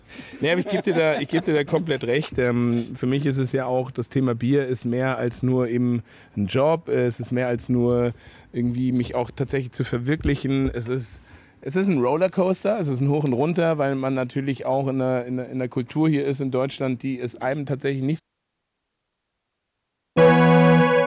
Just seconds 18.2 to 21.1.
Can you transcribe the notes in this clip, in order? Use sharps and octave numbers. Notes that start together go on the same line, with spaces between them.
E3 B3 B4 C#5 G#5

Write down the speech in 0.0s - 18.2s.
Nee, aber ich gebe dir, da, ich geb dir da komplett recht. Ähm, für mich ist es ja auch, das Thema Bier ist mehr als nur eben ein Job. Es ist mehr als nur irgendwie mich auch tatsächlich zu verwirklichen. Es ist. Es ist ein Rollercoaster, es ist ein Hoch und Runter, weil man natürlich auch in der, in, der, in der Kultur hier ist in Deutschland, die es einem tatsächlich nicht